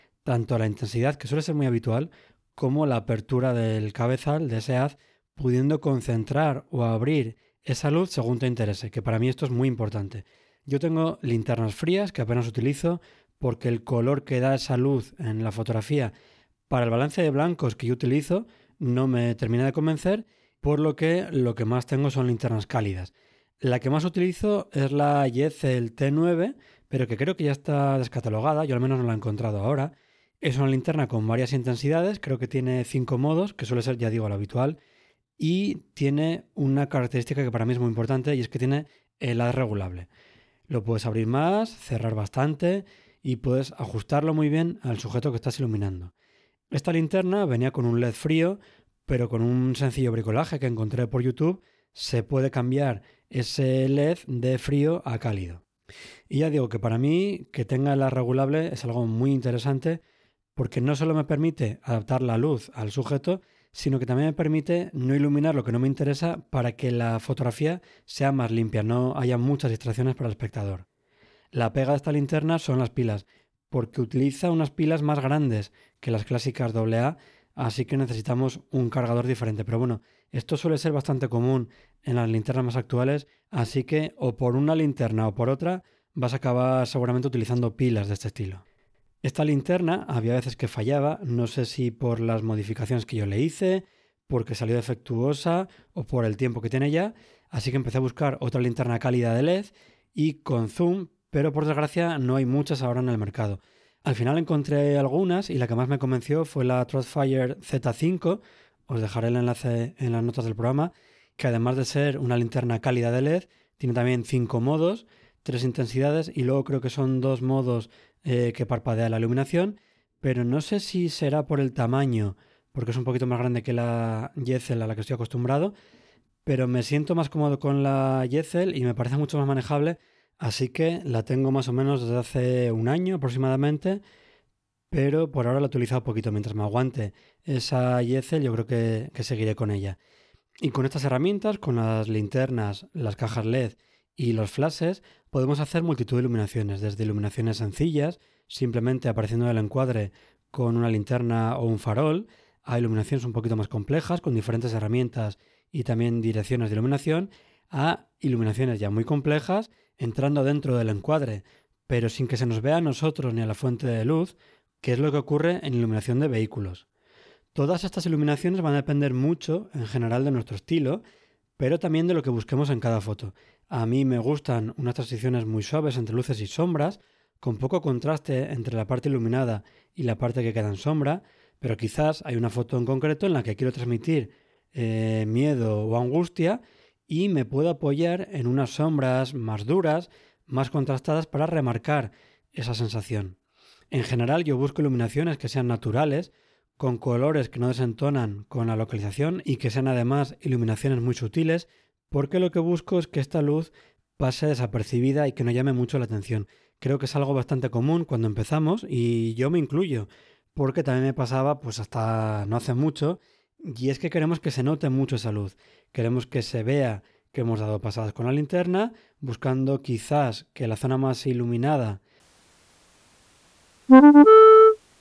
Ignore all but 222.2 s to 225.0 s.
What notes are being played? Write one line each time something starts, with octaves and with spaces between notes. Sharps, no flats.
C4
D4
D4
A4